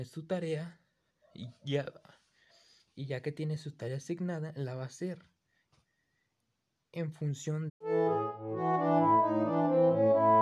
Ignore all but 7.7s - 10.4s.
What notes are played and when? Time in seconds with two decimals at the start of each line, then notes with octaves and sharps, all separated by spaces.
7.83 E3 A4
8.06 A2 G#4
8.29 A2
8.51 E3 F#4
8.74 E3 D4
8.96 A2 E4
9.19 A2 D#4
9.42 E3 D4
9.64 E3 C4
9.87 A2 C#4
10.10 A2 E4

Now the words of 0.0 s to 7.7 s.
su tarea y ya, y ya que tiene su tarea asignada, la va a hacer en función